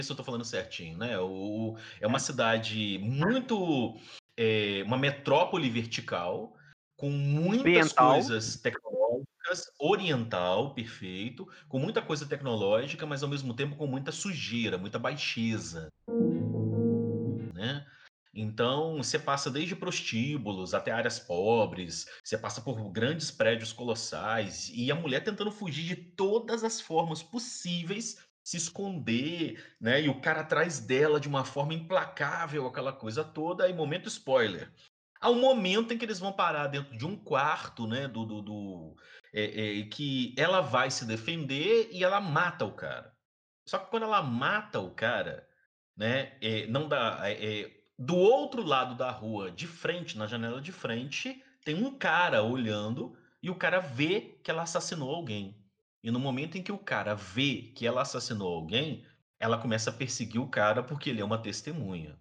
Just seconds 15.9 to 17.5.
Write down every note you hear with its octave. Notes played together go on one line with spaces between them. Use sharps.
A#3
E3 B3
A2
A2
A2 A#3
G#3
A2
C3